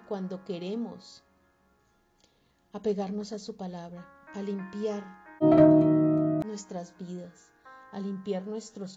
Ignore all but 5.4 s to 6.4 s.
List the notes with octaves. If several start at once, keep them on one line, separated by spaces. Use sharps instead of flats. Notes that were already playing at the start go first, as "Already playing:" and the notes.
Already playing: D#3 A#3 D#4 F#4 D#5
E5
D#3 D#4 D#5
D#4